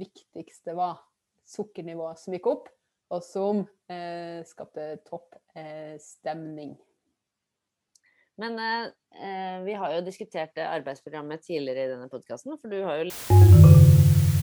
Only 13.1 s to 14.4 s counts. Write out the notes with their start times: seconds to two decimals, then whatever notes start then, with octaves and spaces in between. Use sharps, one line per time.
13.30 G2
13.41 F2
13.53 D#3
13.64 C#3
13.75 C#3